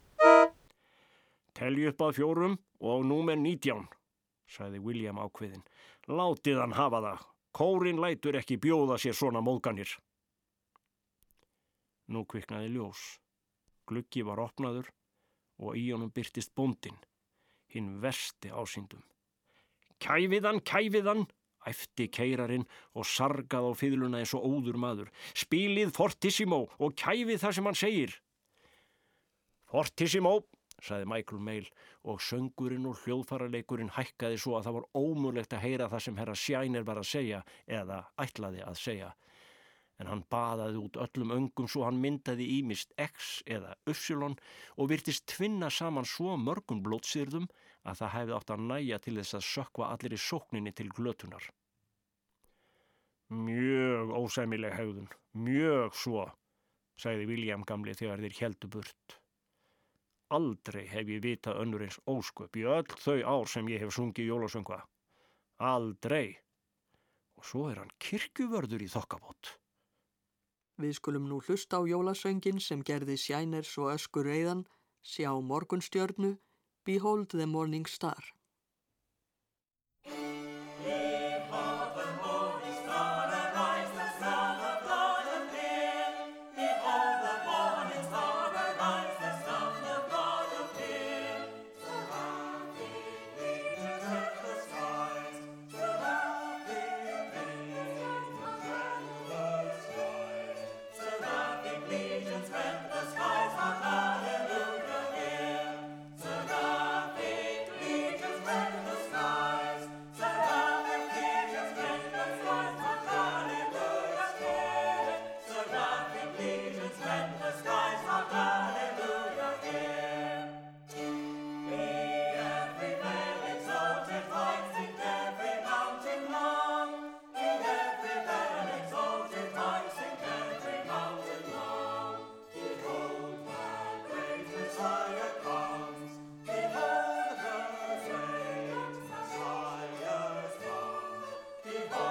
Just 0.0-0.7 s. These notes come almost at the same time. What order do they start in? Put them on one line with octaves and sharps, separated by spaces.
D#5 A#4 E4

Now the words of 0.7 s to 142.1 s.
Telji upp að fjórum og númer nítján, sagði William ákveðin. Látið hann hafa það. Kórin lætur ekki bjóða sér svona móðganir. Nú kviknaði ljós. Gluggi var opnaður og í honum byrtist bóndin, hinn versti ásýndum. Kæfiðan, kæfiðan, æfti keirarinn og sargað á fýðluna eins og óður maður. Spílið fortissimo og kæfið það sem hann segir. Fortissimo, saði Michael Mail og söngurinn og hljóðfaraleikurinn hækkaði svo að það var ómulegt að heyra það sem herra Sjænir var að segja eða ætlaði að segja. En hann baðaði út öllum öngum svo hann myndaði ímist X eða Y og virtist tvinna saman svo mörgum blótsýrðum að það hefði átt að næja til þess að sökva allir í sókninni til glötunar. Mjög ósæmileg hegðun, mjög svo, sagði William gamli þegar þeir heldu burt. Aldrei hef ég vitað önnur eins ósköp í öll þau ár sem ég hef sungið jólasöngva. Aldrei. Og svo er hann kirkjuvörður í þokkabót. Við skulum nú hlusta á jólasöngin sem gerði Sjæners og Öskur Reyðan, sjá morgunstjörnu, Behold the Morning Star.